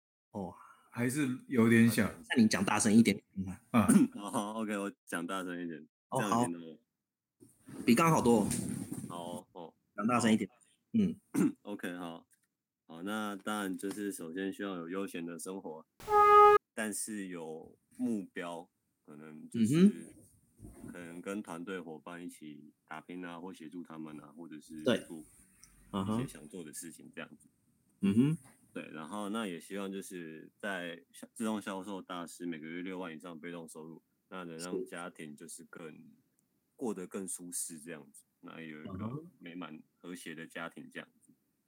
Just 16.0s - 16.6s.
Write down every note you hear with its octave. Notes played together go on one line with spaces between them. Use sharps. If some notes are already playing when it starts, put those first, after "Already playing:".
G#4